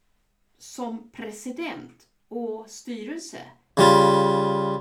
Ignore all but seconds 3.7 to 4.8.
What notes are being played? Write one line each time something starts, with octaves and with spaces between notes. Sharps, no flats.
C#3 G3 F4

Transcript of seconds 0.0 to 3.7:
som president och styrelse